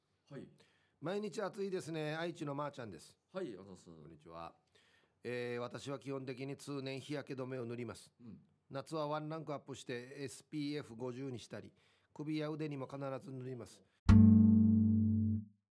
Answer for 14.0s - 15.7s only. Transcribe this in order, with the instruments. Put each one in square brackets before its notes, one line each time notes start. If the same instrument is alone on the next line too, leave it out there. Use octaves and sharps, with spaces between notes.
[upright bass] G2 A3